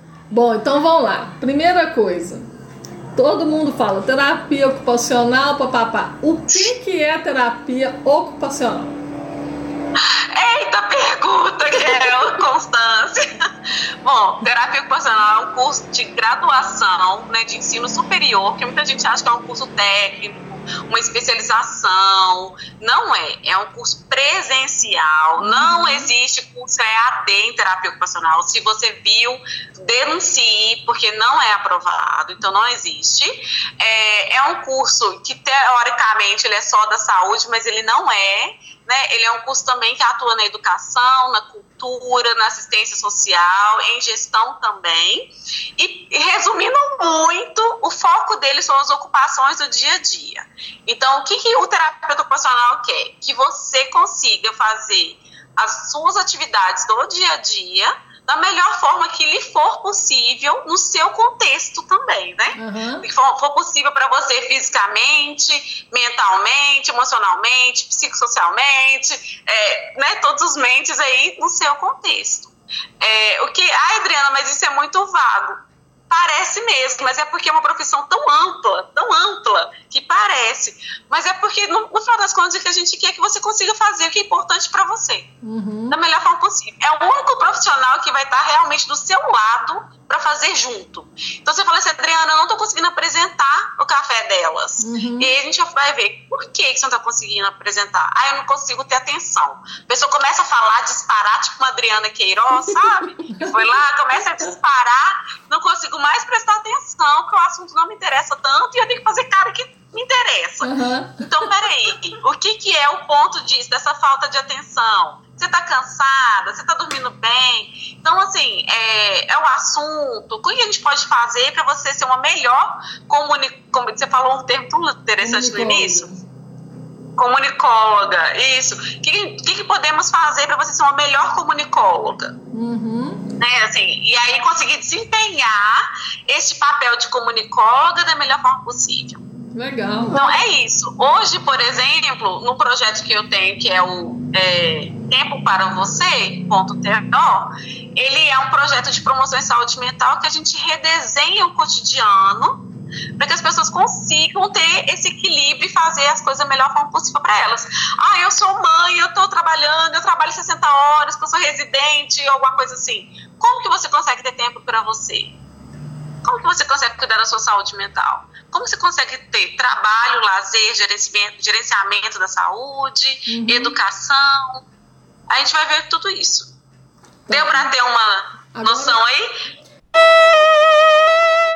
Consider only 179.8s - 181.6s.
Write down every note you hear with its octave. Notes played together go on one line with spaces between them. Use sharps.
E5
D#5
E5